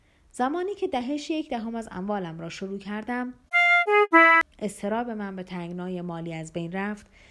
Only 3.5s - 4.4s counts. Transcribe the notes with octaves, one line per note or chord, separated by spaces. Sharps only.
F5
G#4
E4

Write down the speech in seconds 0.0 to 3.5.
زمانی که دهش یک دهم از اموالم را شروع کردم